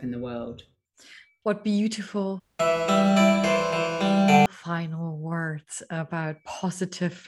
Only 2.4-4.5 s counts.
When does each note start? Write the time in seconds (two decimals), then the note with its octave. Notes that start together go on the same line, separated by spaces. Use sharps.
2.60 E3 E5
2.88 G3 E5
3.17 E4 D5
3.44 E3 C5
3.73 E3
4.01 G3
4.28 D3 D5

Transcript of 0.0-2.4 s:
in the world. What beautiful